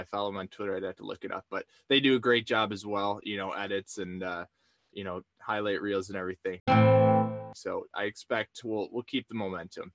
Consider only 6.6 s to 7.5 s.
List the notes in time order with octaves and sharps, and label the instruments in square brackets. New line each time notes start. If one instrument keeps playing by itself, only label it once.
[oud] A2 E3 C4